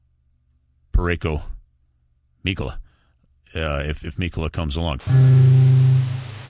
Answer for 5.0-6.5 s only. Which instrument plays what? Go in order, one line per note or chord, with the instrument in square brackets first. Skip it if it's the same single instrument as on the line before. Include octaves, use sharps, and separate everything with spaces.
[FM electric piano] G#2 C3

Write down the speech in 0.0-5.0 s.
Parayko, Mikkola, uh, if if Mikkola comes along.